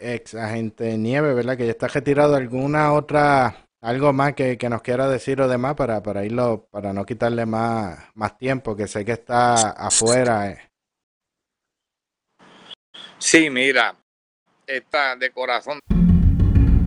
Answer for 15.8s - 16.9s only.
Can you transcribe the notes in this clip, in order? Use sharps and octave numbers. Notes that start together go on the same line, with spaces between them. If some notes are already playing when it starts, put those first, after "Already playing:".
F3 A#3
F1 E2
F#1
G1
A1 D#2
E2 D3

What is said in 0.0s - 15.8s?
ex agente Nieve, ¿verdad? Que ya está retirado. ¿Alguna otra, algo más que, que nos quiera decir o demás para, para irlo, para no quitarle más, más tiempo, que sé que está afuera. Sí, mira, está de corazón